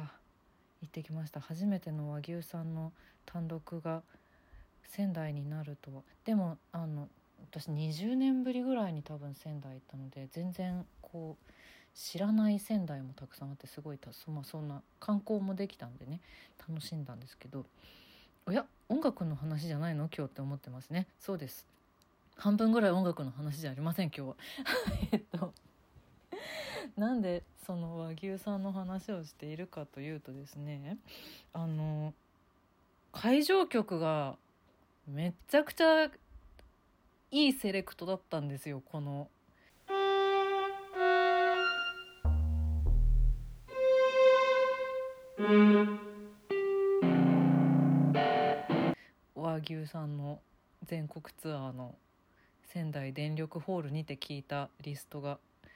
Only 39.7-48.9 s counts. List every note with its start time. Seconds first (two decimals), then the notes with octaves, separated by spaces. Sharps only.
39.90 G4
40.96 F#4 F5
41.56 F6
42.25 D#2
42.86 D#1
43.73 C5
45.44 G#3
46.51 G4
47.02 D3 F3 C4
48.15 A4 D5 F5 F#5
48.70 D#3 F3 A#3 C4 D4 E4